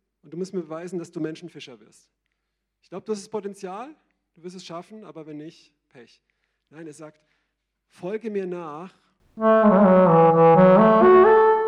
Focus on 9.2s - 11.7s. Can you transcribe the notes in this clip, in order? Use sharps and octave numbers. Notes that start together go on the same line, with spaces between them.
A3
G#3
F#3
G#3
F#3
E3
E3
F#3
A3
F#4
A4